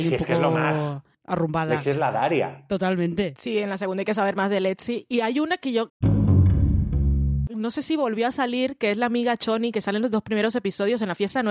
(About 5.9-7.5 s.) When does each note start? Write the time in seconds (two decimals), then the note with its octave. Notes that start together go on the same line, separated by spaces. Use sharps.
6.02 G#1 G#2 E3 C#4
6.28 F#2 C#3 D4
6.46 F1 C#2
6.93 C#2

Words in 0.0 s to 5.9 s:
Lexi un es que es lo más. arrumbada. Lexi es la Daria. Totalmente. Sí, en la segunda hay que saber más de Letzi. Y hay una que yo